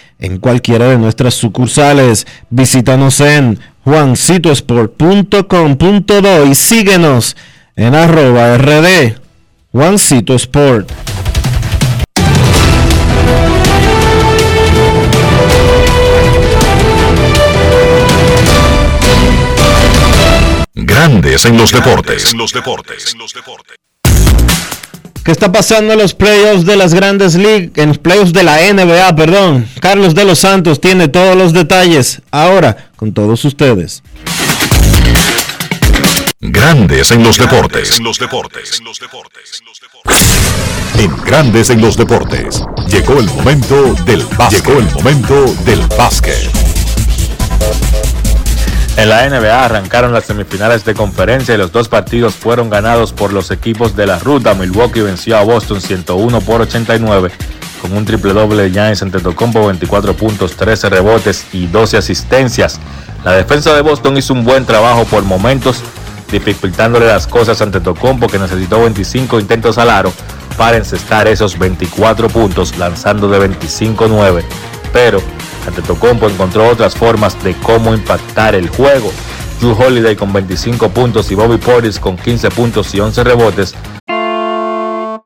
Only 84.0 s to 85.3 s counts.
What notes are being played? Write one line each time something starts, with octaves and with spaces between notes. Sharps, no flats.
A3 F4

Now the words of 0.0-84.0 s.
en cualquiera de nuestras sucursales. Visítanos en juancitosport.com.do y síguenos en arroba rd Juancito Sport. Grandes en los deportes. los deportes. ¿Qué está pasando en los playoffs de las grandes ligas? En los playoffs de la NBA, perdón. Carlos de los Santos tiene todos los detalles. Ahora, con todos ustedes. Grandes en los deportes. los deportes. En Grandes en los deportes. Llegó el momento del básquet. Llegó el momento del básquet. En la NBA arrancaron las semifinales de conferencia y los dos partidos fueron ganados por los equipos de la ruta. Milwaukee venció a Boston 101 por 89 con un triple doble de Giannis Antetokounmpo, 24 puntos, 13 rebotes y 12 asistencias. La defensa de Boston hizo un buen trabajo por momentos, dificultándole las cosas ante Tocompo que necesitó 25 intentos al aro para encestar esos 24 puntos, lanzando de 25-9 pero Antetokounmpo encontró otras formas de cómo impactar el juego. Drew Holiday con 25 puntos y Bobby Portis con 15 puntos y 11 rebotes,